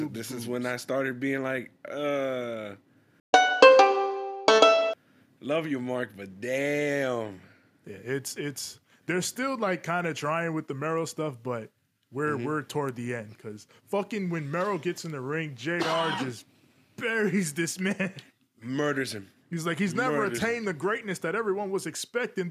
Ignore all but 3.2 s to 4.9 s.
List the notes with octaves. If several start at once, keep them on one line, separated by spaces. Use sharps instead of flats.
F#5
C5
G4
A3
E5